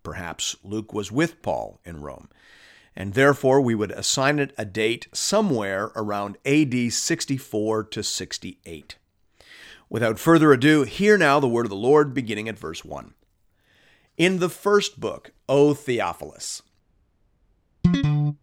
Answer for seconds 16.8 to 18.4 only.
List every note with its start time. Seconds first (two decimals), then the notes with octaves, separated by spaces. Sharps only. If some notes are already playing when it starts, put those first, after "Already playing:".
17.84 F3
17.94 C#4
18.03 D3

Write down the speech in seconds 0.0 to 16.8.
Perhaps Luke was with Paul in Rome. And therefore, we would assign it a date somewhere around AD 64 to 68. Without further ado, hear now the word of the Lord beginning at verse 1. In the first book, O Theophilus,